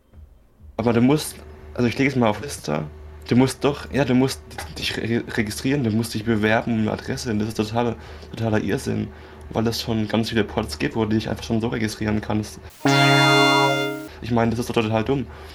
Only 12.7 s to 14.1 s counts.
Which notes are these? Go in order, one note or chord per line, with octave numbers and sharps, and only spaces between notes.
C#3 D#4 F5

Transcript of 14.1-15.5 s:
Ich meine, das ist doch total dumm.